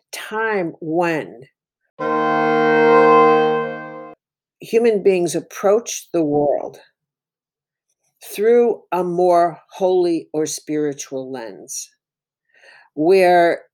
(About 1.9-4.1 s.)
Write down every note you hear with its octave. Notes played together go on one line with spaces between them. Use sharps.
D#3 A#3 C5